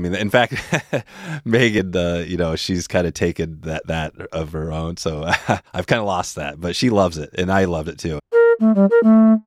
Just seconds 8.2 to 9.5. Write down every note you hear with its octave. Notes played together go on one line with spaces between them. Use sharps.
A#4
A3
G3
A#4
A3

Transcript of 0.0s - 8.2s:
I mean, in fact, Megan, uh, you know, she's kind of taken that that of her own. So I've kind of lost that, but she loves it, and I loved it too.